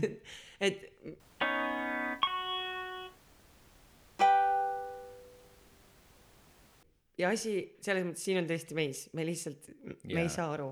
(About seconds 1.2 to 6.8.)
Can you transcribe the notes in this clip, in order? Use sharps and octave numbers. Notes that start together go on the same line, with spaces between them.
B3 C#4 D#4 C#5
F#4 C#6
G4 B4 G5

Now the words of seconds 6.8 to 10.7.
ja asi selles mõttes siin on tõesti meis, me lihtsalt, me ei saa aru.